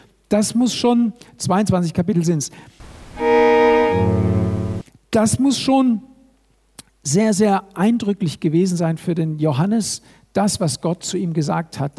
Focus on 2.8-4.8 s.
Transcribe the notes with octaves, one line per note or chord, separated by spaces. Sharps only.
B3 D#4 A#4 G#5
F#2 A2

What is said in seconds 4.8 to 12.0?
das muss schon sehr, sehr eindrücklich gewesen sein für den Johannes, das, was Gott zu ihm gesagt hat,